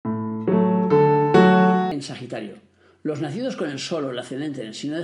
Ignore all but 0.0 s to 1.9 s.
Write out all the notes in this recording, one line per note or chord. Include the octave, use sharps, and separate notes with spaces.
A2
F#3 A3
D3 A4
F#3 A3 F#4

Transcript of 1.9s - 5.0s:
en Sagitario. Los nacidos con el Sol o el ascendente en el signo de